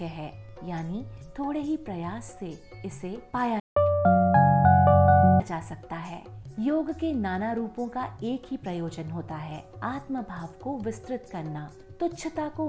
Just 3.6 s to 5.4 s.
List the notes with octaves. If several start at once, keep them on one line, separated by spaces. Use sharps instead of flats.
F#2 D5
F#3 F5
C#3 G#5
F#2 F#5
D5
F#2
F#5
F#3